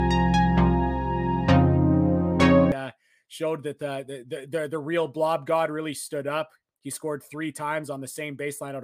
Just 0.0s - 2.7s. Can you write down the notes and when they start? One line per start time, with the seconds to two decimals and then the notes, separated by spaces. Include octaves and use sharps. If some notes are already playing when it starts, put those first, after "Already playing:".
Already playing: C2 C3 F3 G#5 A#5
0.11 A#5
0.34 G#5
0.57 C2 C3 F3
1.48 F2 C#3 F3 C4 D#4
2.39 F2 C#3 F3 C4 D#4 C#5